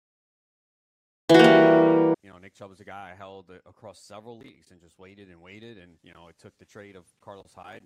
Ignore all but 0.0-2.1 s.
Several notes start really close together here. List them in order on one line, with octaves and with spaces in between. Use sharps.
E3 F#4 A#3 G3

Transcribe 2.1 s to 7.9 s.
You know, Nick Chubb was a guy I held uh, across several leagues and just waited and waited, and you know, it took the trade of Carlos Hyde.